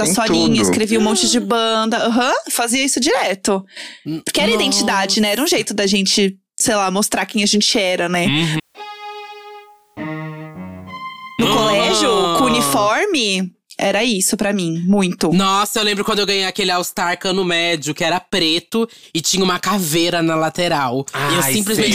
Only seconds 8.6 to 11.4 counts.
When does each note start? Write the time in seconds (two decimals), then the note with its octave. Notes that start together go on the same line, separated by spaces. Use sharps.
8.78 G#4
9.95 D#3
10.56 F#2
10.90 C6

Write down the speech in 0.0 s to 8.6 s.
Tem solinha. tudo. Escrevia um monte de banda. Aham, fazia isso direto. Porque era Nossa. identidade, né? Era um jeito da gente, sei lá, mostrar quem a gente era, né? Uhum.